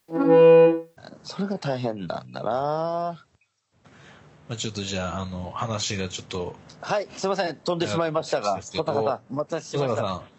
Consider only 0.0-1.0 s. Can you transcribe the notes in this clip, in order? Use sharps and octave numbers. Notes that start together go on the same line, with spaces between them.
E3
C#4
E3